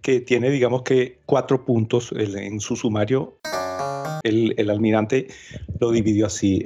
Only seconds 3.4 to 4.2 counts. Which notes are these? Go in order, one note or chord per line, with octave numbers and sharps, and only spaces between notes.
D#4
F#2 D4
C#3
D#3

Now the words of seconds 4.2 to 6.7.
el, el almirante lo dividió así.